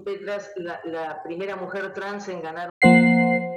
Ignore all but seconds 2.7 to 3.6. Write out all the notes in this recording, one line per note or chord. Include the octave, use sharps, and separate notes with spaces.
F3 A#3 C5 F#5 C7